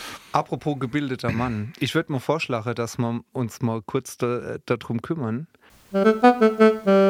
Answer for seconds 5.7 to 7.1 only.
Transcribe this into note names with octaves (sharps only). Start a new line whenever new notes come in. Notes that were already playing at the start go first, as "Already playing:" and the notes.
G3
A3
B3
A3
A3
G3